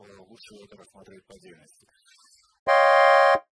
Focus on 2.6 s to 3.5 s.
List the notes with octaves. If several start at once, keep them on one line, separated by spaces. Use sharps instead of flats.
C#5 D#5 F5 G5 C6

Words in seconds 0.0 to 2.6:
лучше это рассматривать по отдельности.